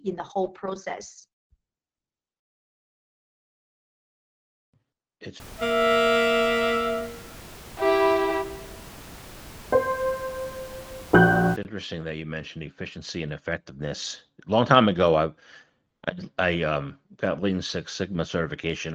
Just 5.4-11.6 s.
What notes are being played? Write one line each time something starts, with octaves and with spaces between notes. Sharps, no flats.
A#3 E5
E4 G4
C5
A#1 F#4 F#6 G6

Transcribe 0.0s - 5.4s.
in the whole process. it's